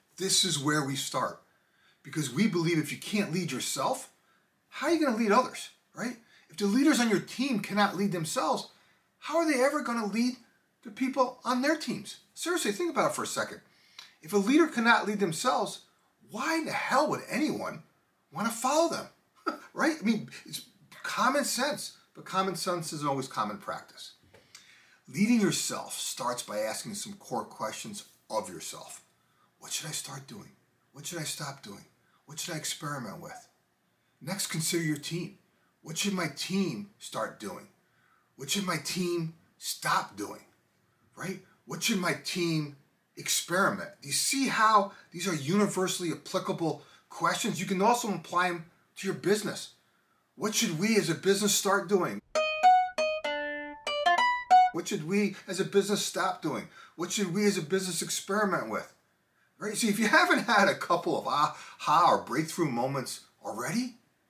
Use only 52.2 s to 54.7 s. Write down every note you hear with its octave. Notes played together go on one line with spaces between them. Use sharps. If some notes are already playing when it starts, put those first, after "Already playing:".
D#5
F#5
D#5
D4
D5
F4
B5
F#5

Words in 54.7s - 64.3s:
What should we as a business stop doing? What should we as a business experiment with? Right? See, if you haven't had a couple of aha or breakthrough moments already,